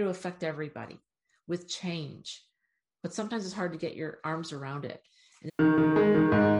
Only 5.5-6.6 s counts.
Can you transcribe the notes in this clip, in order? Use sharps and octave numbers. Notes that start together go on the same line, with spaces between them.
D#3
D#3
G#3
D#3
G#2